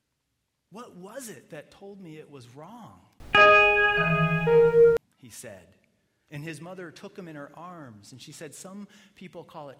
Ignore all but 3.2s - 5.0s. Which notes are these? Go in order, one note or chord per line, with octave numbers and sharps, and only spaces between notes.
G#4 D#5 D#6
D#3 E3
A#4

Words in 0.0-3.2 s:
What was it that told me it was wrong?